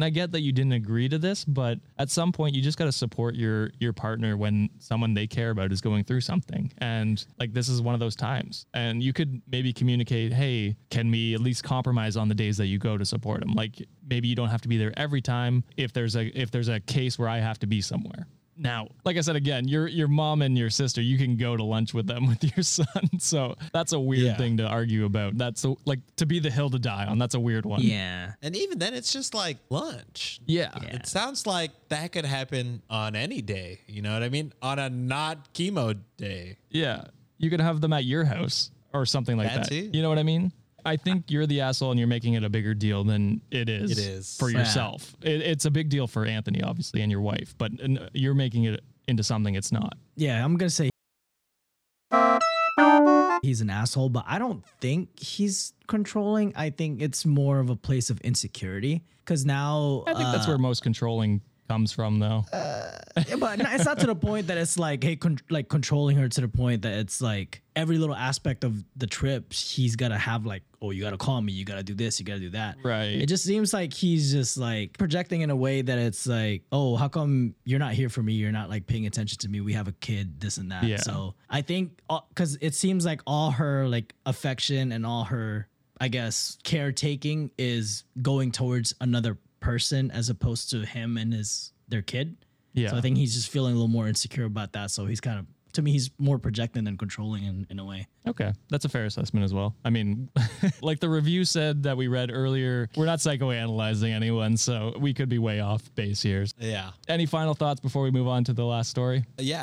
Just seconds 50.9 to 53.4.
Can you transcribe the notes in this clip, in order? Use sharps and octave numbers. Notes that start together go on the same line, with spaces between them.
A#3 C4 E5
E5 E6
D4 D#4 G5
F#4
F4 A5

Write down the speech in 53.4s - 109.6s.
he's an asshole, but I don't think he's controlling. I think it's more of a place of insecurity because now I think that's where most controlling comes from, though. Yeah, but it's not to the point that it's like, hey, con- like controlling her to the point that it's like every little aspect of the trip, he's gotta have like, oh, you gotta call me, you gotta do this, you gotta do that. Right. It just seems like he's just like projecting in a way that it's like, oh, how come you're not here for me? You're not like paying attention to me. We have a kid, this and that. Yeah. So I think uh, because it seems like all her like affection and all her, I guess, caretaking is going towards another person as opposed to him and his their kid. Yeah. So I think he's just feeling a little more insecure about that. So he's kind of, to me, he's more projecting than controlling in, in a way. Okay, that's a fair assessment as well. I mean, like the review said that we read earlier, we're not psychoanalyzing anyone, so we could be way off base here. Yeah. Any final thoughts before we move on to the last story? Yeah.